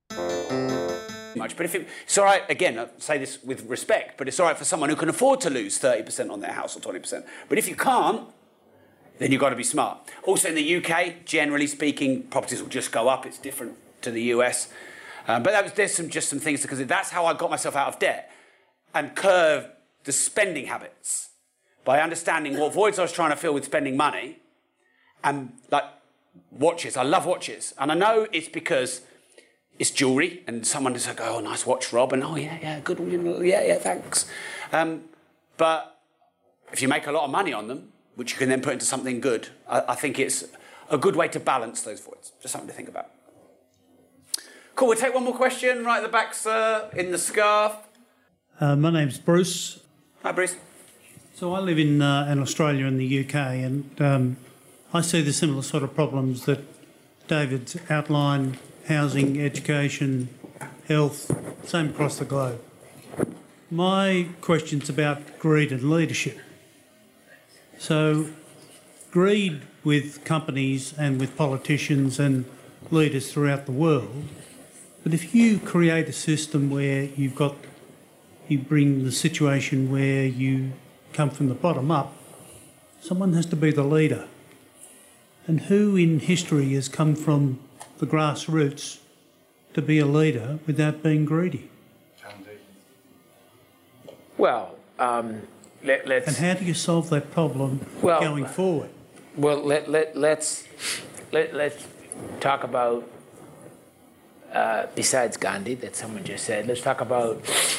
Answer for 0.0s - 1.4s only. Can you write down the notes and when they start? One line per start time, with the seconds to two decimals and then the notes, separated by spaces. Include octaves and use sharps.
0.11 A3
0.17 F2
0.29 D4
0.43 E2
0.50 C3
0.69 F2 A3
0.89 A3
1.09 A3